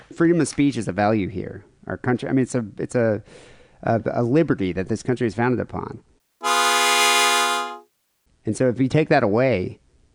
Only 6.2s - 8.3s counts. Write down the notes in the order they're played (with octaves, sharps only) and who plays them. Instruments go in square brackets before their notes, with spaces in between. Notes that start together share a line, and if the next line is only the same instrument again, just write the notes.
[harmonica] B3 F4 G#4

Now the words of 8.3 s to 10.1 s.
and so if you take that away,